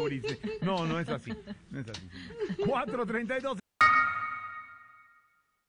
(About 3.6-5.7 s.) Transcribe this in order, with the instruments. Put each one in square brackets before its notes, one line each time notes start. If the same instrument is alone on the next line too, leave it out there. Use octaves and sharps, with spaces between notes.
[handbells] D#6 F6 A#6 C#7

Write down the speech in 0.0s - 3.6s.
Brice. No, no es así. No es así. 4.32,